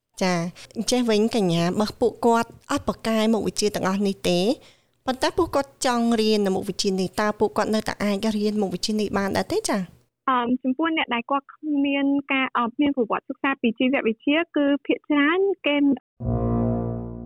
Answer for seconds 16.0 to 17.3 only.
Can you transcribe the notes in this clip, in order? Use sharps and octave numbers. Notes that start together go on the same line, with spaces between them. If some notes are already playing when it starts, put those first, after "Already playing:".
A#1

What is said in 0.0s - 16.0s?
ចាអញ្ចេះវិញកញ្ញាបើពួកគាត់អត់បកកែមុខវិជ្ជាទាំងអស់នេះទេប៉ុន្តែពួកគាត់ចង់រៀននៅមុខវិជ្ជានេះតើពួកគាត់នៅតែអាចរៀនមុខវិជ្ជានេះបានដែរទេចាអមចំពោះអ្នកដែលគាត់មានការអត់មានប្រវត្តិសិក្សាពីជីវវិទ្យាគឺភាគច្រើនគេ